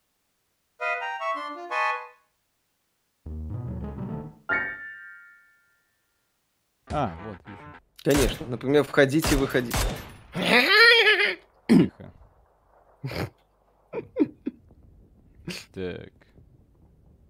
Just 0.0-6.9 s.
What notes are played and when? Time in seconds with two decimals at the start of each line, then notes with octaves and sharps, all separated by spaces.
0.81 B4 D#5 F5
1.01 G5 A#5
1.20 E5 C#6
1.36 D4 C6
1.56 F4
1.71 B4 D#5 G#5 A5 C6 C#6
3.26 D#2
3.50 G#2 B2
3.66 D#2 A2 F#3
3.81 C#2 D3 G3 G#3
3.96 A2 C3 F#3 G3
4.09 D1 D3 D#3 A3
4.49 F6 G6 A6 A#6 C#7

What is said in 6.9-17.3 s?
А, вот, вижу. Конечно. Например, входить и выходить. Тихо. Так.